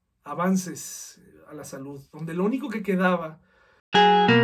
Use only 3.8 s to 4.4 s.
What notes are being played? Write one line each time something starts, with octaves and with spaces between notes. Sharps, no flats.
F#3 G#4
B2 A#3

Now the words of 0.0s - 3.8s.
avances a la salud, donde lo único que quedaba,